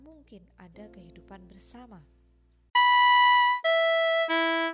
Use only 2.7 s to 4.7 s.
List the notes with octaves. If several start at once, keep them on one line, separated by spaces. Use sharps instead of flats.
B5
E5
E4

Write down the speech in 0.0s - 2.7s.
mungkin ada kehidupan bersama.